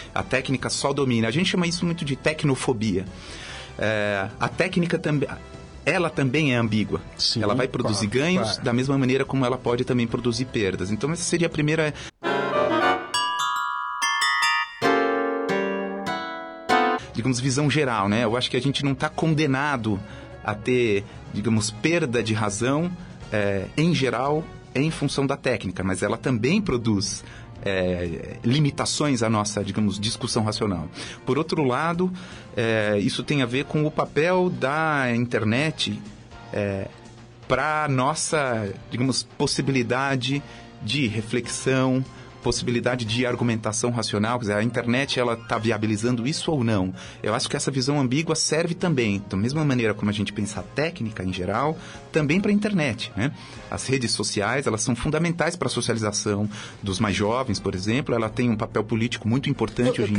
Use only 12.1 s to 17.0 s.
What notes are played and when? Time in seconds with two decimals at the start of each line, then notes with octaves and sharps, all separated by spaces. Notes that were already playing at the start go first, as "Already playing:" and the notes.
12.24 C#3 G3 A3 C4 F4
12.53 F2 B2 D3 G4 D5 D#5
12.69 A#2 D#4 E4
12.81 F#2 C#4 F4 D5 F#5
13.14 B5 D6 G#6 F#7
13.39 C#6 D#6 F6
13.56 F6
14.02 A#5 C#6 A6 C7 G7
14.21 D#6 A#6 B6 F#7
14.42 A#5 D#6 A6 A#6 D7 F7
14.82 A#3 C#4 F4 G4 A4
15.49 G3 C#5
16.06 E4 F#5
16.69 B3 C4 D#4 F4 A4 F#5